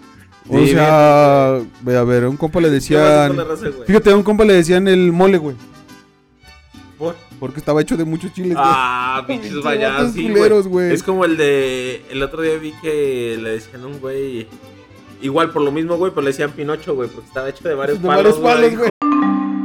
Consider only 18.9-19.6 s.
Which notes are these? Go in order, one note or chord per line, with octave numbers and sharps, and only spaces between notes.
D4
C4
G3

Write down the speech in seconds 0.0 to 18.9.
O Sí, sea, ve a ver, a un compa le bien. ¿Qué pasa con decían... la raza, güey? Fíjate, a un compa le decían el mole, güey. ¿Por? Porque estaba hecho de muchos chiles, güey. Ah, pinches vatos sí, güey. güey. Es como el de. El otro día vi que le decían a un güey. Igual por lo mismo, güey, pero le decían Pinocho, güey, porque estaba hecho de varios De palos, varios güey.